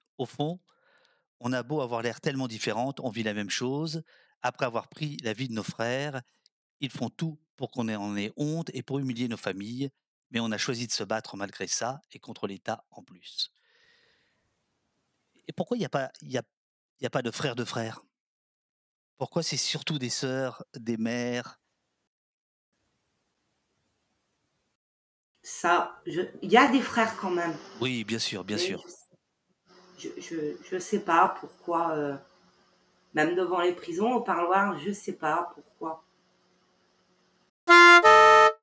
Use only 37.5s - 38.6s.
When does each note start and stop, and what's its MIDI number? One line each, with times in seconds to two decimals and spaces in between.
37.69 37.97 65
37.69 37.97 77
38.04 38.47 69
38.04 38.47 75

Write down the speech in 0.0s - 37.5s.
Au fond, on a beau avoir l'air tellement différente, on vit la même chose. Après avoir pris la vie de nos frères, ils font tout pour qu'on en ait honte et pour humilier nos familles, mais on a choisi de se battre malgré ça et contre l'État en plus. Et pourquoi il n'y a, pas- il y a, il y a pas de frères de frères? Pourquoi c'est surtout des sœurs, des mères? Ça, je- il y a des frères quand même. Oui, bien sûr, bien sûr. Je, je, je sais pas pourquoi, euh, même devant les prisons, au parloir, je sais pas pourquoi.